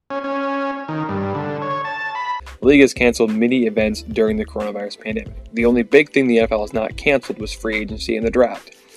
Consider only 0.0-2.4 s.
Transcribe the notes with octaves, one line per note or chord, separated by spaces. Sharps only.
C#4
C#4
D#3
G2
D3
C#5
A5
B5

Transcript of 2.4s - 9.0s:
The league has canceled many events during the coronavirus pandemic. The only big thing the NFL has not canceled was free agency and the draft.